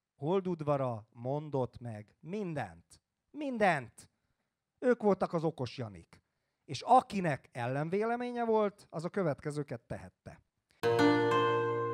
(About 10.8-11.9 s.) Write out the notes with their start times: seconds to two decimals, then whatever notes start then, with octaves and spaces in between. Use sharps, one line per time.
10.83 A#2
10.99 D4
11.31 C5